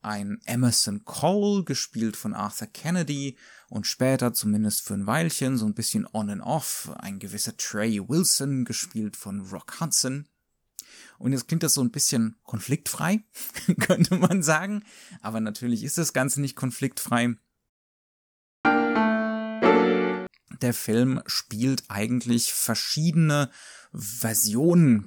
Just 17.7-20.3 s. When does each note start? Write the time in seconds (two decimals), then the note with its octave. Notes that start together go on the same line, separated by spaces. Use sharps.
18.65 A#3 D4 G5 F6
18.95 A3
19.62 F#3 A#3 C#4 D4 A4